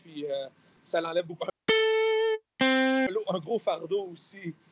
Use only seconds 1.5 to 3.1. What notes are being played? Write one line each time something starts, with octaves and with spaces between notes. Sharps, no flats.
A4
C4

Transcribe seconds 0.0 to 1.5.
Puis, euh, ça l'enlève beaucoup.